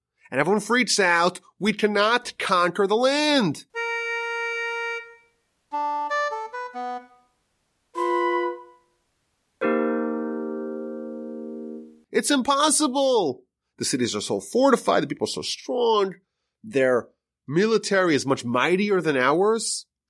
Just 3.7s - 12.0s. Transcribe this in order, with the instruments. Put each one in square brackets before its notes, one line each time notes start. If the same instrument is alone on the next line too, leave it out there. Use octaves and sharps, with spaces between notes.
[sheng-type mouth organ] A#4 A#5
[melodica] D4
D5
A4
B4
B3
[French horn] F4 [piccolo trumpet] B4 [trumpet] B5 [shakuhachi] C6
[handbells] A#3 D#4 G4 A#4 C5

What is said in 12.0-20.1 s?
It's impossible. The cities are so fortified. The people are so strong. Their military is much mightier than ours.